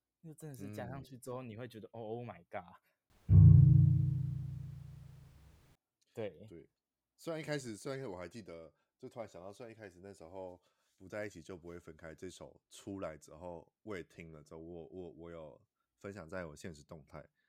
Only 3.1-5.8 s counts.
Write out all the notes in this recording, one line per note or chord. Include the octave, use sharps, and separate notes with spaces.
C#2 G2 C3 D#3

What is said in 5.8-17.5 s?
对对。虽然一开始，虽然我还记得，就突然想到，虽然一开始那时候不在一起就不会分开这首出来之后，我也听了之后，我我我有分享在我现实动态，